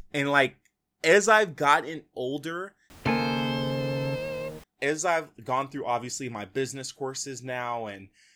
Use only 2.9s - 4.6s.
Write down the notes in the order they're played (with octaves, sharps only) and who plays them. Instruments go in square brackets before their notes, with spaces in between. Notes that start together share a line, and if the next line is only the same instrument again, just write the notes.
[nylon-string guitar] D#2 A#3 [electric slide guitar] C#3 A4 G#5 [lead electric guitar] C5